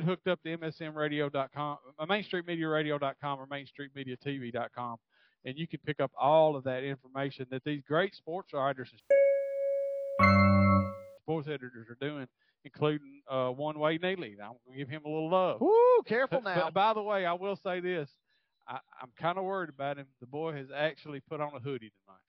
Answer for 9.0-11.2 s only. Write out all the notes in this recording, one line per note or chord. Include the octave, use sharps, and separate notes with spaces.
C#5
G2 C#6 E6 C7